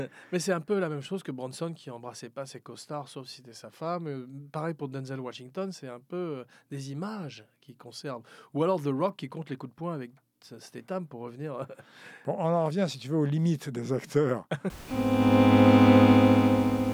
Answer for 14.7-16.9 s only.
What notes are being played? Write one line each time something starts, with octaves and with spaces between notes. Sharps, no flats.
G#2 B3 C4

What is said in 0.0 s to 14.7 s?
Mais c'est un peu la même chose que Bronson qui embrassait pas ses costards, sauf si c'était sa femme. Euh, pareil pour Denzel Washington, c'est un peu euh, des images qui conservent. Ou alors The Rock qui compte les coups de poing avec Statham pour revenir. Euh, bon, on en revient, si tu veux, aux limites des acteurs.